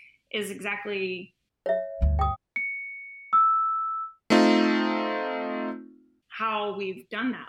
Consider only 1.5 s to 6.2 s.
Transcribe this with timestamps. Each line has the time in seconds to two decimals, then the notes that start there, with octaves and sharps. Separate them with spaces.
1.66 C#5 E5
2.01 D2 G2
2.19 G5 D#6
2.56 C#7
3.33 E6
4.30 A3 C4 D#4 F4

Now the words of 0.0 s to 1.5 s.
is exactly